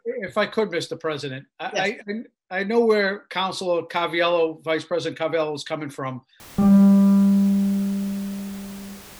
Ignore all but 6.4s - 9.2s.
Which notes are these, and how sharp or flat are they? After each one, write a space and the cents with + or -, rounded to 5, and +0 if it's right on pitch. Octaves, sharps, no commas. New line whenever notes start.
G3 +15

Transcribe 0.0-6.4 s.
if I could, Mr. President, I, I, I know where Councilor Caviello, Vice President Caviello is coming from